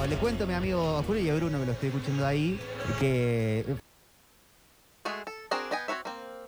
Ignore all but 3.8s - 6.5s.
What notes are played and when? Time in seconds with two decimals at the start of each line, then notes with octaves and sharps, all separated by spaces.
5.05 G#3 A3 F#4 G#4
5.27 A4
5.51 C4 D4 F#4 G#4 A#4
5.71 B3 D#5 G5 G#5
5.88 C4 F#4 B4 C#5 E5
6.05 A#3 C4